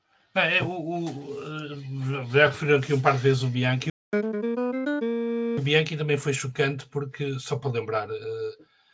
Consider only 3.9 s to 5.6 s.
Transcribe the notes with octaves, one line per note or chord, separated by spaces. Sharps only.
G#3
A3
G#3
A#3
B3
C4
D4
A#3